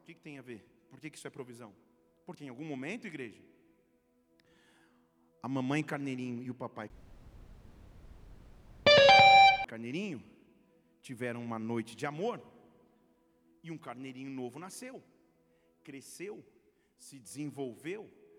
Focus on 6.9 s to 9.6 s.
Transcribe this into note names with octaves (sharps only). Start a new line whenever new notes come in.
D5
C#5
G5
G5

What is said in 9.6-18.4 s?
carneirinho tiveram uma noite de amor e um carneirinho novo nasceu, cresceu, se desenvolveu,